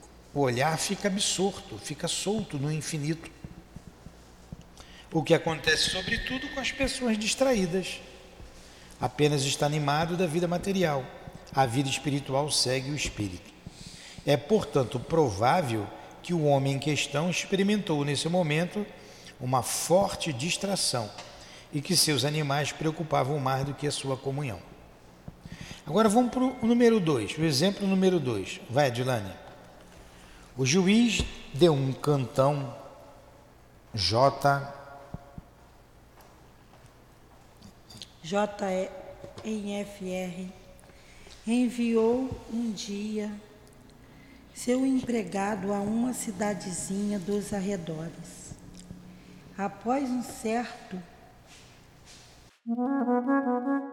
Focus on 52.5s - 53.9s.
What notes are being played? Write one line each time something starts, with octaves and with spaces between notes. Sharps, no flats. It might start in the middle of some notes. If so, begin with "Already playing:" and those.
A#3
B3
C#4
A#3
B3
C#4
B3
C#4